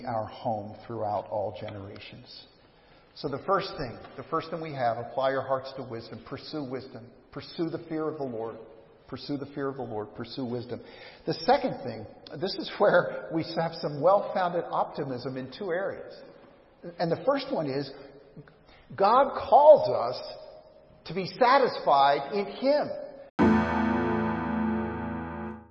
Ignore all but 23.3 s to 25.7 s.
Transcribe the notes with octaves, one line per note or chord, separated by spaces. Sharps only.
E2 A2 F3 A3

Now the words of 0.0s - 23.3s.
our home throughout all generations. So the first thing, the first thing we have, apply your hearts to wisdom. Pursue wisdom. Pursue the fear of the Lord. Pursue the fear of the Lord. Pursue wisdom. The second thing, this is where we have some well-founded optimism in two areas. And the first one is, God calls us to be satisfied in Him,